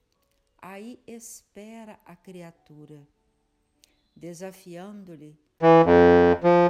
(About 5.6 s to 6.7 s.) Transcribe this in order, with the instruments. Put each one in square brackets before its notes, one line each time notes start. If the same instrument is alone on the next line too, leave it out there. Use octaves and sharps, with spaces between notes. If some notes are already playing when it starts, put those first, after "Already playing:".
[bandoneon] E3
F2
F3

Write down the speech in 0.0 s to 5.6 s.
aí espera a criatura desafiando-lhe